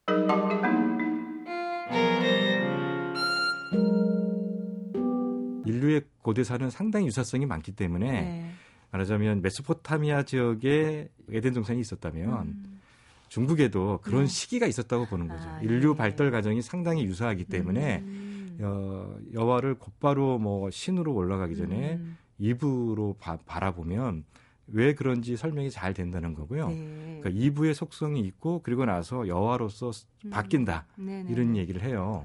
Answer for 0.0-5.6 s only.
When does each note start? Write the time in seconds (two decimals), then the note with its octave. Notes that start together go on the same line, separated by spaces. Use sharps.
0.08 F#3 G3 D#4 G#4 A#4 D#5
0.29 G3 G4 F#5 A5 C6 D6
0.50 G#4 E5
0.63 F3 A#3 B3 D#4 E4
0.99 D#4
1.48 F4
1.88 B2 F3 F#3 B3 G#4 A#4
2.23 G3 C5 A#6
2.56 C#3 F3
3.16 F6
3.72 F#3 G#3 A#4
4.95 B3 G4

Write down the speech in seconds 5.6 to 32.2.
인류의 고대사는 상당히 유사성이 많기 때문에 네. 말하자면 메소포타미아 지역에 에덴 동산이 있었다면 음. 중국에도 그런 네. 시기가 있었다고 보는 거죠. 아, 인류 네. 발달 과정이 상당히 유사하기 때문에 음. 여, 여화를 곧바로 뭐 신으로 올라가기 전에 음. 이부로 바, 바라보면 왜 그런지 설명이 잘 된다는 거고요. 네. 그러니까 이부의 속성이 있고 그리고 나서 여화로서 음. 바뀐다 이런 얘기를 해요.